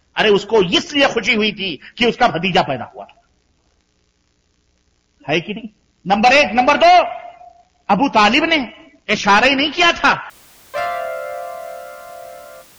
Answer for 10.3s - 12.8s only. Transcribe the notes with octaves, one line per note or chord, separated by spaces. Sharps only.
C5 D5 E5 F5